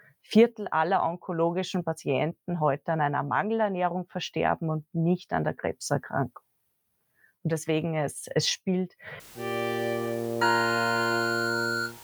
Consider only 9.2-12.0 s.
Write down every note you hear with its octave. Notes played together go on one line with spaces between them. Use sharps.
A#2 G4 D5
F4 G#5 A#5 F6 F#6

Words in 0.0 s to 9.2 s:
Viertel aller onkologischen Patienten heute an einer Mangelernährung versterben und nicht an der Krebserkrankung. Und deswegen, es, es spielt